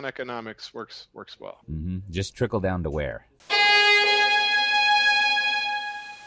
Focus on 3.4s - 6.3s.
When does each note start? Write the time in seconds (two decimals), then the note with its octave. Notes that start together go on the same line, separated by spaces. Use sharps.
3.50 G#4
4.05 G#5